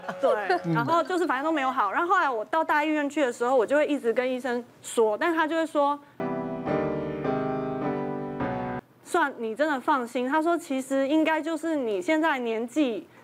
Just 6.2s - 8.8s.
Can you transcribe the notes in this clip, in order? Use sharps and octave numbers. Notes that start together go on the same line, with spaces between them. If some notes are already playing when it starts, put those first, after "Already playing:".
Already playing: C3 E3 G3 B3
D#2 D3 G3 A#3 D#4
C3 D#3 G#3
D3 G3 B3
C#2 B2 F#3 B3